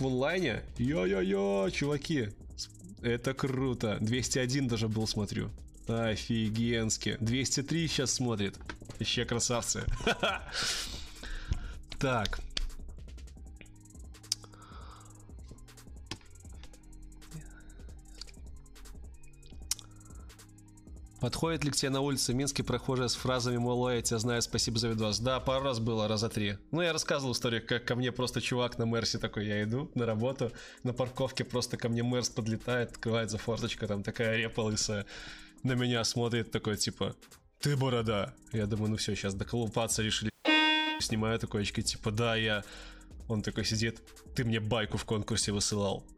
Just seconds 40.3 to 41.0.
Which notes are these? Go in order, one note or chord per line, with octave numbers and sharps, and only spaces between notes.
D#4